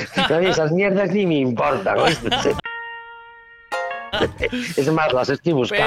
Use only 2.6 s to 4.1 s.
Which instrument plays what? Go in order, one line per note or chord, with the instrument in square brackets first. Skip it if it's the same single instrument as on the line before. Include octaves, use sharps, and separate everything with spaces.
[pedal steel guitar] A#4
[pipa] G#4 C5 F5 [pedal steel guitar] A#4
[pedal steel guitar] A#3 C#5